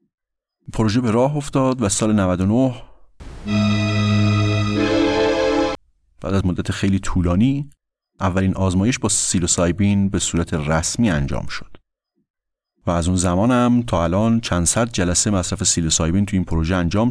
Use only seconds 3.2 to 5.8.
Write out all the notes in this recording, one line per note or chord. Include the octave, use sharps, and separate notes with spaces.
G#2 E5 D#6
D4 E4 A4 C5 G#5